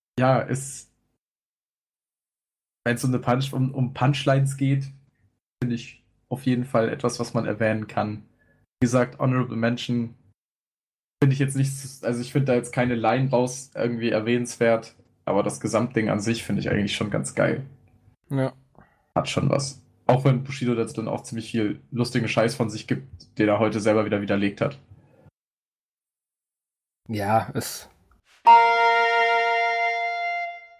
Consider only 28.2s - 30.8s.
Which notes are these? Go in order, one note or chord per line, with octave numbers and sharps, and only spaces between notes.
A#4 F5 A#5